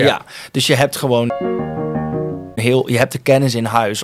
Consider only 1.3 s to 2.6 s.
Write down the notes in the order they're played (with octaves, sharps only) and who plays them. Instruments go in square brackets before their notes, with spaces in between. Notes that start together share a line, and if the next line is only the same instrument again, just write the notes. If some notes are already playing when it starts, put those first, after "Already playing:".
Already playing: [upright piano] C#5 F5
F#3 A#3
D#2
D#3 A#3
D#2
D#3 F#3
F#2